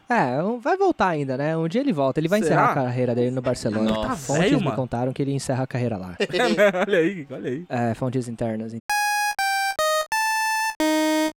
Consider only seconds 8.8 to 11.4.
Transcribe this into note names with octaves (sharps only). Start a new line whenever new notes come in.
G#5
G5
D#5
A5
D#4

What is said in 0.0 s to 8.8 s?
É, vai voltar ainda, né? Um dia ele volta. Ele vai Será? encerrar a carreira dele no Barcelona. Nossa. Tá Fontes velho, me mano. contaram que ele encerra a carreira lá. olha aí, olha aí. É, fontes internas.